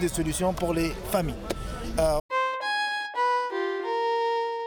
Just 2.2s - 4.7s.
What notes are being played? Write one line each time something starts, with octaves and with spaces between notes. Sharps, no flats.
C5
G#5
B4
F4 G4
A#4